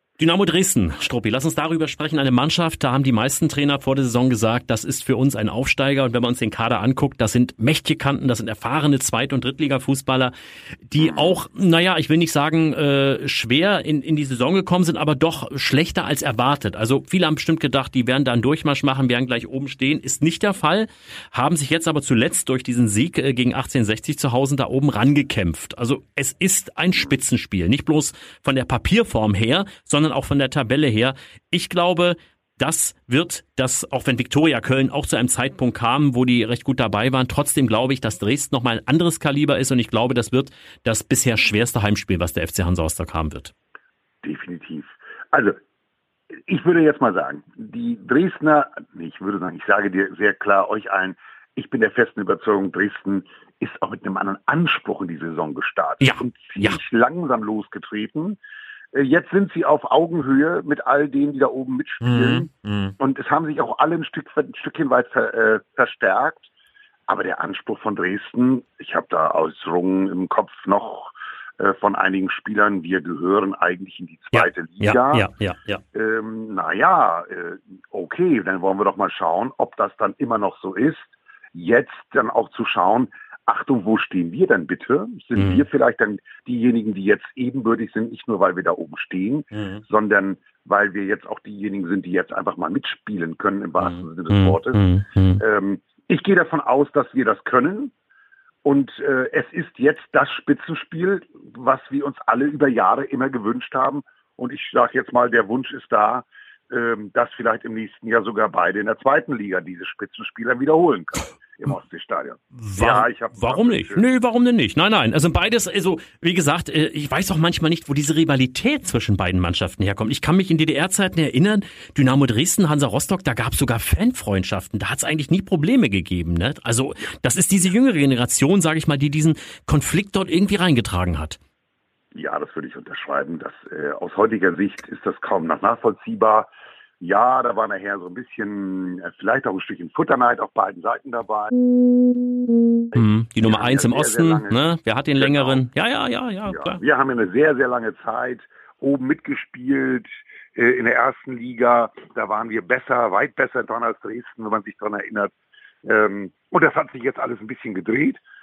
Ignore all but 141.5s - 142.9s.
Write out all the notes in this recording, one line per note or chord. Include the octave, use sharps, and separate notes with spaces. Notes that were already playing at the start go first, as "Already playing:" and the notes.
Already playing: B3
B3
A#3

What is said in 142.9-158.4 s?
Mhm. Die Wir Nummer eins ja im sehr, Osten, sehr lange- ne? Wer hat den Genau. längeren? Ja, ja, ja, ja, Ja, klar. wir haben eine sehr, sehr lange Zeit oben mitgespielt äh, in der ersten Liga. Da waren wir besser, weit besser dran als Dresden, wenn man sich daran erinnert. Ähm, und das hat sich jetzt alles ein bisschen gedreht.